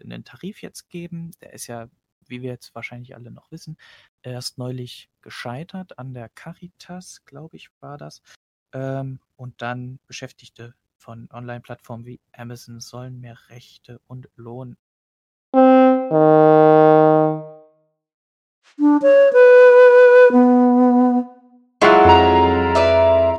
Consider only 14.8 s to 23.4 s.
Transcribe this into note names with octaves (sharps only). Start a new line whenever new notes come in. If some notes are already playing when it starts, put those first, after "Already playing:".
C4
D#3
D4
C#5
B4
B3
F#3 G#3 E4 F4 F#5
F2 A#5
B4 D5 E5